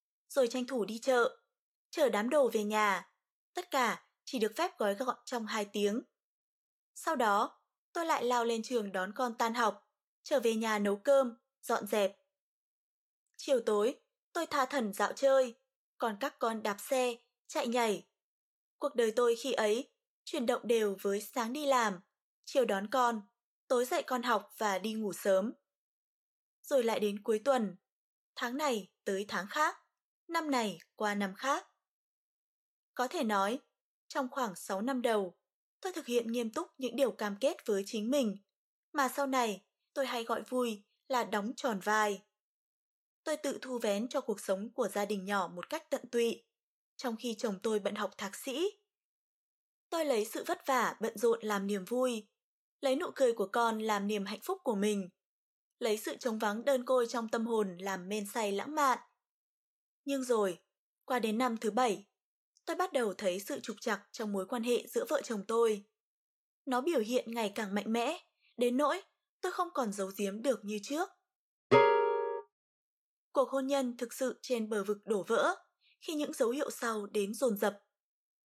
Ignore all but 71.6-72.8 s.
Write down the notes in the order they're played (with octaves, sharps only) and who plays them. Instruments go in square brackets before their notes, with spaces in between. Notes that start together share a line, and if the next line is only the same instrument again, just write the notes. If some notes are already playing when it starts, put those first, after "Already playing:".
[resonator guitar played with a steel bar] G4 G#4 A#4 C#5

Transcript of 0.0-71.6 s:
rồi tranh thủ đi chợ, chở đám đồ về nhà. Tất cả chỉ được phép gói gọn trong hai tiếng. Sau đó, tôi lại lao lên trường đón con tan học, trở về nhà nấu cơm, dọn dẹp. Chiều tối, tôi tha thần dạo chơi, còn các con đạp xe, chạy nhảy. Cuộc đời tôi khi ấy chuyển động đều với sáng đi làm, chiều đón con, tối dạy con học và đi ngủ sớm. Rồi lại đến cuối tuần, tháng này tới tháng khác, năm này qua năm khác. Có thể nói, trong khoảng 6 năm đầu, tôi thực hiện nghiêm túc những điều cam kết với chính mình, mà sau này tôi hay gọi vui là đóng tròn vai. Tôi tự thu vén cho cuộc sống của gia đình nhỏ một cách tận tụy, trong khi chồng tôi bận học thạc sĩ. Tôi lấy sự vất vả bận rộn làm niềm vui, lấy nụ cười của con làm niềm hạnh phúc của mình, lấy sự trống vắng đơn côi trong tâm hồn làm men say lãng mạn. Nhưng rồi, qua đến năm thứ bảy, tôi bắt đầu thấy sự trục trặc trong mối quan hệ giữa vợ chồng tôi. Nó biểu hiện ngày càng mạnh mẽ, đến nỗi tôi không còn giấu giếm được như trước.